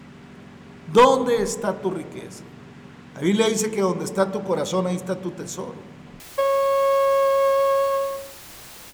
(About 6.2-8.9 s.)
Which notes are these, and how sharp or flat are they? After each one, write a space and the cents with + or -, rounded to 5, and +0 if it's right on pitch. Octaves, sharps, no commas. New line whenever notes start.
C#5 -15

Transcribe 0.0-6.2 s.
¿Dónde está tu riqueza? La Biblia dice que donde está tu corazón, ahí está tu tesoro.